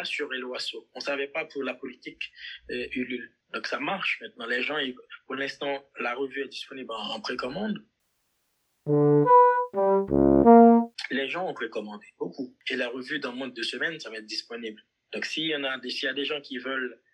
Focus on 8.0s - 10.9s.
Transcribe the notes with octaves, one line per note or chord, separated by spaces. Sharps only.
D3
B4
G3
C#2
A#3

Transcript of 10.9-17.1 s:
Les gens ont précommandé beaucoup. Et la revue, dans moins de deux semaines, ça va être disponible. Donc s'il y en a, s'il y a des gens qui veulent